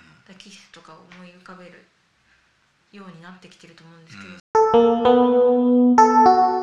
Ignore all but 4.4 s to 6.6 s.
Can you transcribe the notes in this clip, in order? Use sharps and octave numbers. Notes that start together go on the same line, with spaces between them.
A4
A#3
B3
A4
F#4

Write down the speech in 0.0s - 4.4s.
うん。キスとかを思い浮かべるようになってきてると思うんですけど、うん。